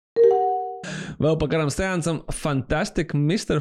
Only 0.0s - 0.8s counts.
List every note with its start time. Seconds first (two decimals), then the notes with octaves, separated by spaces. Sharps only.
0.16 A#4
0.24 G4
0.31 F#5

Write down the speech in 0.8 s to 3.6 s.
Vēl par garām stāvam Fantastic Mr.